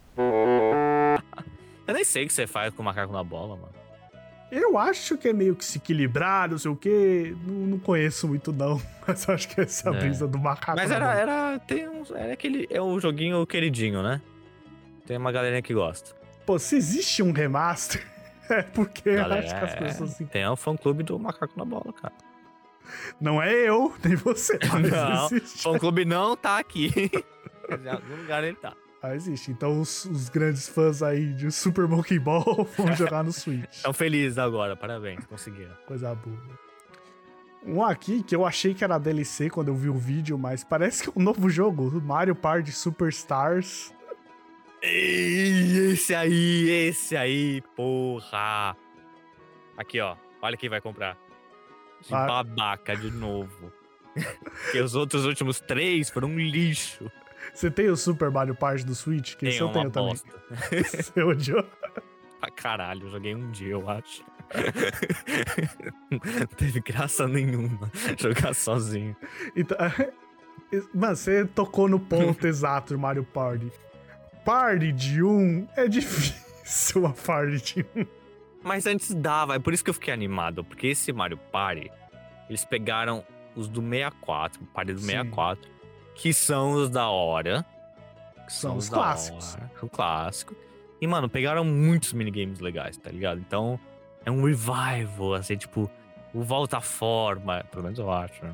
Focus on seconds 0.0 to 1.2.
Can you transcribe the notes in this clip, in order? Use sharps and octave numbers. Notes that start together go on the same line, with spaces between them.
B2
A2
B2
A2
D3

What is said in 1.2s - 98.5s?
eu nem sei o que você faz com o macaco na bola, mano. Eu acho que é meio que se equilibrar, não sei o quê. Não, não conheço muito, não. Mas acho que essa é é. brisa do macaco. Mas era, era. Tem. Era aquele. É um joguinho queridinho, né? Tem uma galerinha que gosta. Pô, se existe um remaster, é porque Galera, acho que as pessoas. Assim... Tem um fã clube do macaco na bola, cara. Não é eu, nem você. não, o fã clube não tá aqui. em algum lugar ele tá. Ah, existe. Então os, os, grandes fãs aí de Super Monkey Ball vão jogar no Switch. Estão felizes agora, parabéns, conseguiram. Coisa boa. Um aqui que eu achei que era DLC quando eu vi o vídeo, mas parece que é um novo jogo, Mario Party Superstars. Esse aí, esse aí, porra. Aqui, ó. Olha quem vai comprar. De ah. babaca de novo. Porque os outros últimos três foram um lixo. Você tem o Super Mario Party do Switch? Que tem eu tenho bosta. também. Você odiou? Pra caralho, eu joguei um dia, eu acho. Não teve graça nenhuma jogar sozinho. Então, mano, você tocou no ponto exato do Mario Party. Party de um é difícil a party de um. Mas antes dava, é por isso que eu fiquei animado, porque esse Mario Party, eles pegaram os do 64, o Party do Sim. 64, que são os da hora. Que são, são os clássicos. Hora, o clássico. E, mano, pegaram muitos minigames legais, tá ligado? Então, é um revival, assim, tipo, o volta à forma, pelo menos eu acho, né?